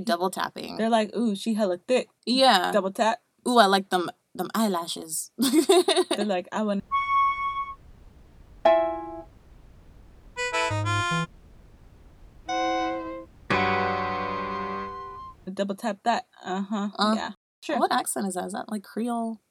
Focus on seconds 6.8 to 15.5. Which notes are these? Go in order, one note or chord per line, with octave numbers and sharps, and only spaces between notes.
C#6
E4 F4 E5 G#5
B4
E4 A4 B4
G#2 D#4
F4
E3
E4 C5 F#5
G2 F#3 G4 B4 F#5 C6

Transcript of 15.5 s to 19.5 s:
to double tap that. Uh huh. Uh, yeah. Sure. what accent is that? Is that like Creole?